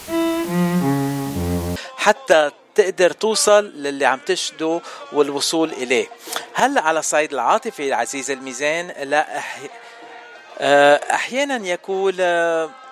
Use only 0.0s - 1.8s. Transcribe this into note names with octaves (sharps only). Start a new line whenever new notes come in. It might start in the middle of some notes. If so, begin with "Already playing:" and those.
E4
F3
C#3
F2